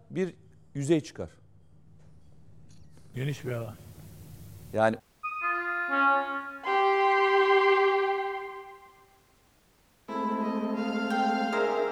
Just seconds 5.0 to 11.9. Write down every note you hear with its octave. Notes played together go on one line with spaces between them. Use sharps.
D#6
F4
C#4
G4 C6
G#3 A3 C4 E4
D#5
F5
G5
D4 G#4 A#4 C5 E5